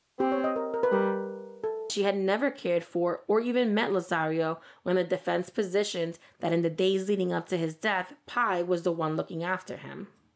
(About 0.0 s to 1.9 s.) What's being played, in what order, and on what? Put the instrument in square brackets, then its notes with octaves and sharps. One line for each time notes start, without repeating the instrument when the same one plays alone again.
[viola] C4 [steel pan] G4
[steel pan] C#5
D#5
A#4
A#4
B4
[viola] G3 [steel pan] A#4
[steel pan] A4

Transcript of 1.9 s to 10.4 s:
she had never cared for or even met Losario when the defense positioned that in the days leading up to his death, Pai was the one looking after him.